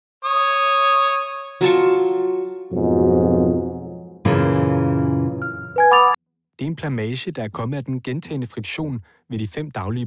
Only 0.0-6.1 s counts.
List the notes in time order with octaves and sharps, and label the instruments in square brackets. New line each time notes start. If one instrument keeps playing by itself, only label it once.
[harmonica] C#5 D#6
[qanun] F#3 F4 A5 C#6
[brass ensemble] F2 G#2 B2 F3 F#3
[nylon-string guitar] F#2 A#2 C#3 E3
[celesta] F6
B4 G#5 G#6
F#5 B5 D6 D#6 A6 F7